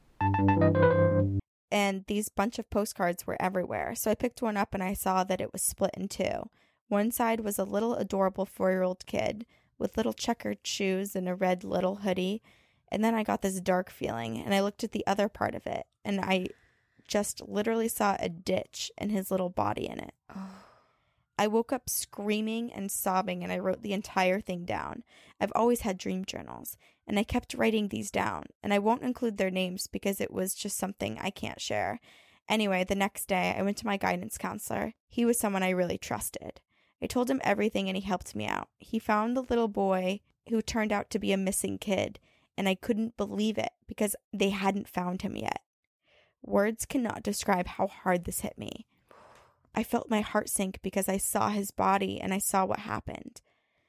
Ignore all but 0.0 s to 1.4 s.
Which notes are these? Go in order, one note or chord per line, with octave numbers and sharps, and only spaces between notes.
G2 A5
A5
G2
A5
E3 D#5
E3 C5
B4
G2 C5
G2